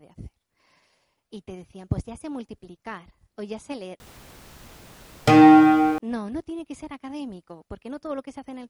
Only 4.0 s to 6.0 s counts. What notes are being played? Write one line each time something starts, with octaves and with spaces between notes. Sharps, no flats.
D#3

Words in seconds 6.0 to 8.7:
No, no tiene que ser académico, porque no todo lo que se hace en el